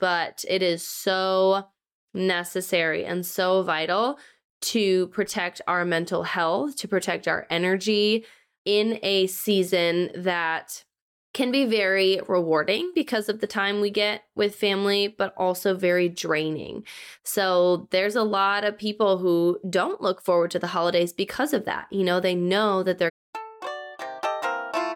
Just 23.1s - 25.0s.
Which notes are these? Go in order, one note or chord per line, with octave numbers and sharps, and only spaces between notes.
A4
F#4 C5 D5
C3 D#3 G4
G4 A4 D#5
E3 A#3 C4 A#4
A3 E4 F4